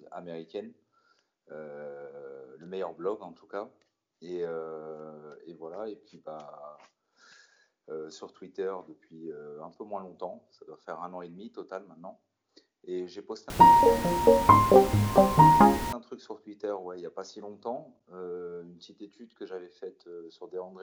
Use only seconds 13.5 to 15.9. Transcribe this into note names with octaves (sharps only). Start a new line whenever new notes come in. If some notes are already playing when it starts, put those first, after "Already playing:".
F3 A#5
A#3 C#4
F3
A#3 C#4
G#2 C6
G3 C4 G4
G#2
G3 C4 G4
D#3 A#5
G#3 C#4 F4 G#4